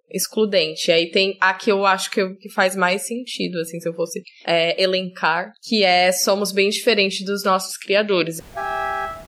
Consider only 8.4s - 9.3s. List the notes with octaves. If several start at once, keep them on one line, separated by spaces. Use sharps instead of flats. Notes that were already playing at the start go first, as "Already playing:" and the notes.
G4 E5 G#5